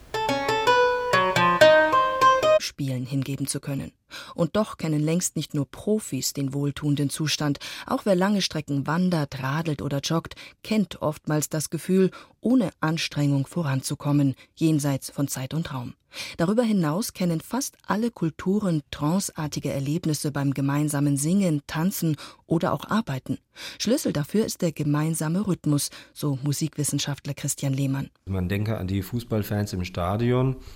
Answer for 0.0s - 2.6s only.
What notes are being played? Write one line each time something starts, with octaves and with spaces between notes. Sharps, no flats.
A4
C#4
A4
B4
F#3
F3
D#4
C5
C5
D#5